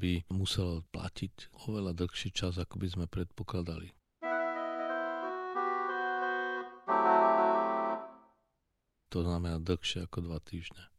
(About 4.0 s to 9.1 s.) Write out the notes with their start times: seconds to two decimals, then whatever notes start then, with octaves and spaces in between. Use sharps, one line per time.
4.22 B3 E4 E5
4.31 F#5
4.39 E5
4.55 D#5
4.78 D#5
4.89 C5
5.22 F#4
5.55 B3 F#4 G4
5.88 C5
6.22 C5
6.87 F#3 A3 C4 E4 G4
7.04 F#4
7.20 G4
7.37 F#4
7.54 G4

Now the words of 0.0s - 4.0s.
by muselo platiť oveľa dlhší čas, ako by sme predpokladali.